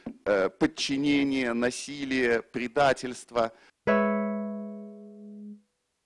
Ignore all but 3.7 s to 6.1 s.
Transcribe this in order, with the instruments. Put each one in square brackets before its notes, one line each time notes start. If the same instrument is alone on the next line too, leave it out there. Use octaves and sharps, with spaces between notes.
[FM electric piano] G#3 [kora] B4 C#5 E5